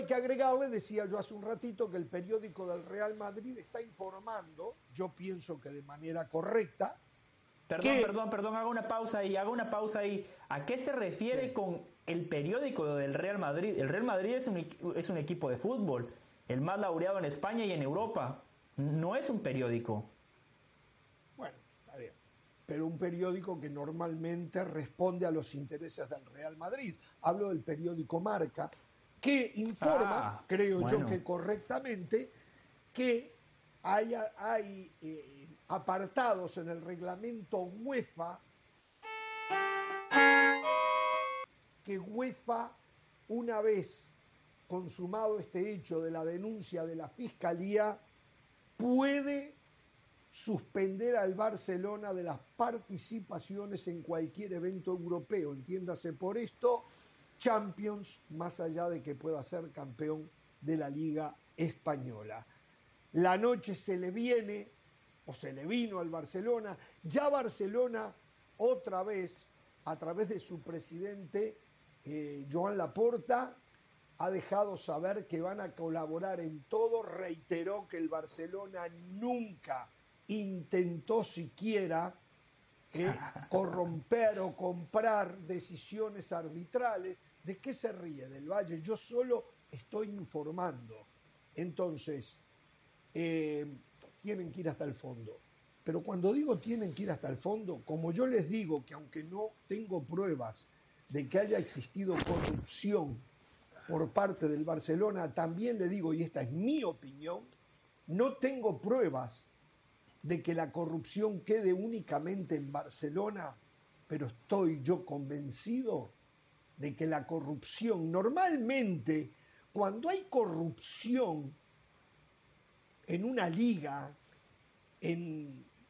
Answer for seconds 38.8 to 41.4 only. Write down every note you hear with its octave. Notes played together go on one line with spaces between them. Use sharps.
A4
G4
C#4 A#4 A#5 C6 G#6
C5 D#5 B5 C#6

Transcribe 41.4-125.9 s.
que UEFA, una vez consumado este hecho de la denuncia de la Fiscalía, puede suspender al Barcelona de las participaciones en cualquier evento europeo. Entiéndase por esto, Champions, más allá de que pueda ser campeón de la Liga Española. La noche se le viene, o se le vino al Barcelona. Ya Barcelona, otra vez, a través de su presidente, eh, Joan Laporta, ha dejado saber que van a colaborar en todo. Reiteró que el Barcelona nunca intentó siquiera eh, corromper o comprar decisiones arbitrales. ¿De qué se ríe del Valle? Yo solo estoy informando. Entonces, eh, tienen que ir hasta el fondo. Pero cuando digo tienen que ir hasta el fondo, como yo les digo que aunque no tengo pruebas de que haya existido corrupción por parte del Barcelona, también le digo, y esta es mi opinión, no tengo pruebas de que la corrupción quede únicamente en Barcelona, pero estoy yo convencido de que la corrupción, normalmente, cuando hay corrupción en una liga, en,